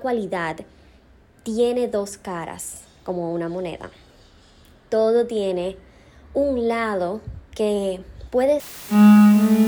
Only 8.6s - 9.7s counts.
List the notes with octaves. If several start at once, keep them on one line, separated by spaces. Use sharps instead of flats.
G#3
A3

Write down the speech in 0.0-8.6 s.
cualidad tiene dos caras, como una moneda. Todo tiene un lado que puede